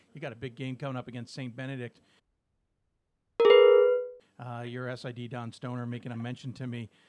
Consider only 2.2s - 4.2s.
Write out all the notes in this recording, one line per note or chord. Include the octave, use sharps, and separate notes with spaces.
A#4
G#4
B4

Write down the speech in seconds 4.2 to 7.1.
Uh, your SID Don Stoner making a mention to me,